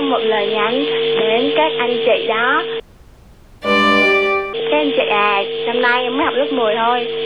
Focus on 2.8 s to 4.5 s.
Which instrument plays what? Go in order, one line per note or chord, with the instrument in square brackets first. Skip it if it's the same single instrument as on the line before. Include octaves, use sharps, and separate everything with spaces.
[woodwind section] G2 G#3 [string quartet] D5
[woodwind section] G4